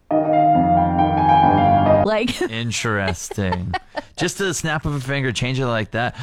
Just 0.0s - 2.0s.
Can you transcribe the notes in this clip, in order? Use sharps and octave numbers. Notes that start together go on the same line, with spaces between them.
D#3 D#5
D#5
F5
F2 F5
G5
D#3 G5
G#5
G5
G1
F5
D#5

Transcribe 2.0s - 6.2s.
Like Interesting. Just a snap of a finger, change it like that.